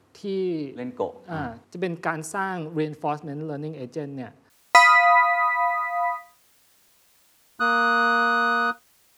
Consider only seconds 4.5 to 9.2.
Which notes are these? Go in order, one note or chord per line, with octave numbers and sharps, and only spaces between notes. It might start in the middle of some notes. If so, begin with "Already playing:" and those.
F5 B5 D#6 B6
A#3 D#6 F#6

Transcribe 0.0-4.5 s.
ที่ เล่นโกะอ่าจะเป็นการสร้าง reinforcement learning agent เนี่ย